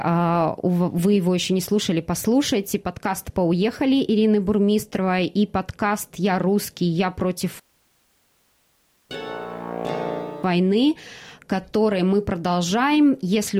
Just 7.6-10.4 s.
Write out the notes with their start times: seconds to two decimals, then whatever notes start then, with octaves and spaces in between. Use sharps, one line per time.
9.11 A#1 A4 C#5 F#5
9.85 D3 D4 D#4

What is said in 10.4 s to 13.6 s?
войны» который мы продолжаем. Если